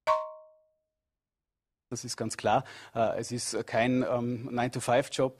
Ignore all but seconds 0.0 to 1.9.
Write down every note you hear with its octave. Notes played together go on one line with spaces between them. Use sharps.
D#5 A#5 C6 C#6